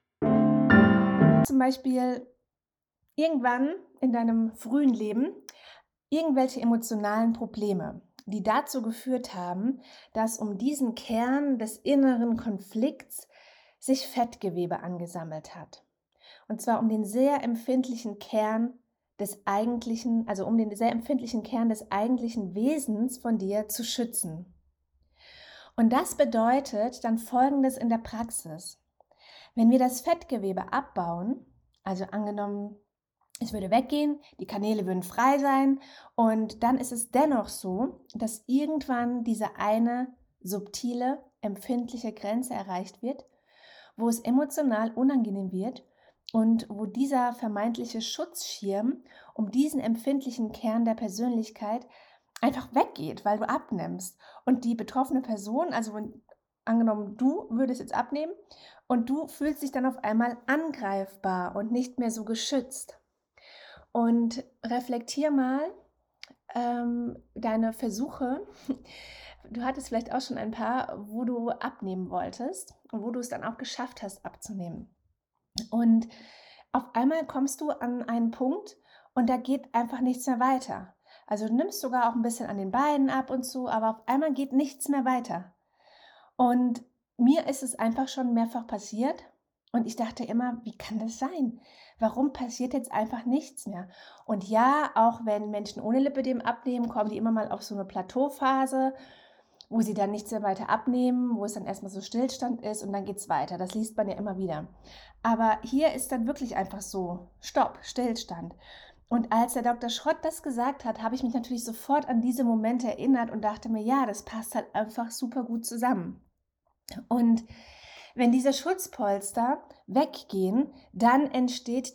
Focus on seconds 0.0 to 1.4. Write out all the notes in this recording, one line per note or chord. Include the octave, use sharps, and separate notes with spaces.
D3 A3 C4
A2 G3 C4 F6 A6
D#3 A3 C4